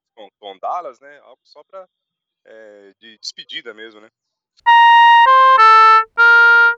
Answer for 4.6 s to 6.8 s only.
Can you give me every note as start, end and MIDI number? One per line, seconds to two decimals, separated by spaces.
4.67 5.22 82
5.27 5.57 72
5.58 5.98 69
6.18 6.69 70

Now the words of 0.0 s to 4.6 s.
com, com Dallas, né? Algo só pra é, de despedida mesmo, né?